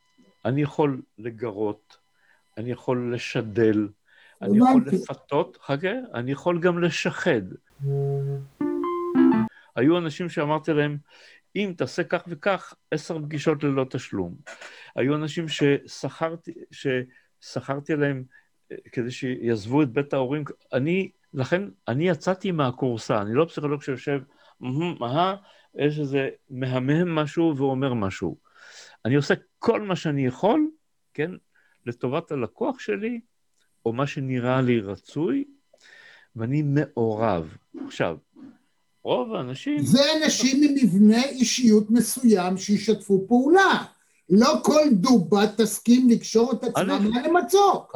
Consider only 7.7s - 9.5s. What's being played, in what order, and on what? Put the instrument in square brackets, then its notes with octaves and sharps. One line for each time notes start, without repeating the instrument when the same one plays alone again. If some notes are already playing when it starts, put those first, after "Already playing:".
[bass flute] C#3
[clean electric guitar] D4 [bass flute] F4
[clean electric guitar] C6
C4 E4
B1 A3 A5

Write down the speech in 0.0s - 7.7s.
אני יכול לגרות, אני יכול לשדל, אני יכול. לפתות, חכה, אני יכול גם לשחד.